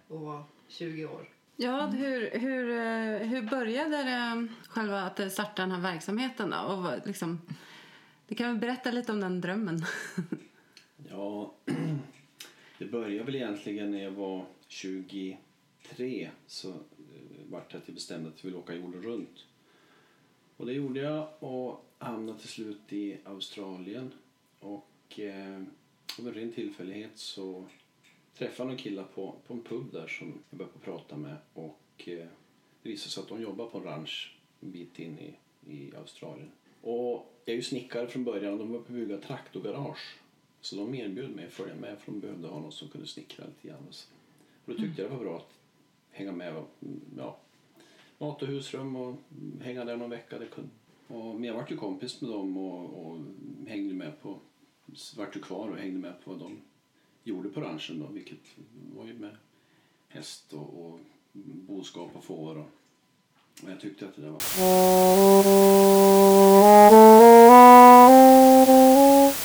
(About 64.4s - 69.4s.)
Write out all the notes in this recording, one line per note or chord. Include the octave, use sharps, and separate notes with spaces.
F#3
G3
G3
G#3
A3
A#3
B3
C4
C4
C#4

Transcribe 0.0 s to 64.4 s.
och var 20 år. Ja, hur, hur, eh, hur började det själva att starta den här verksamheten då? Och liksom, du kan väl berätta lite om den drömmen? ja, det började väl egentligen när jag var 23 så eh, vart det att jag bestämde att jag ville åka jorden runt. Och det gjorde jag och hamnade till slut i Australien. Och eh, av en ren tillfällighet så träffade jag några killar på, på en pub där som jag började prata med. Och eh, det visade sig att de jobbar på en ranch en bit in i, i Australien. Och jag är ju snickare från början och de var på att bygga traktorgarage. Så de erbjöd mig att följa med för de behövde ha någon som kunde snickra lite grann. Och då tyckte jag det var bra att hänga med. Och, mm, ja, mat och husrum och hänga där någon vecka. Det kunde. Och, men jag vart ju kompis med dem och, och hängde med på, vart ju kvar och hängde med på vad de gjorde på ranchen då, vilket var ju med häst och, och boskap och får. Och, och jag tyckte att det var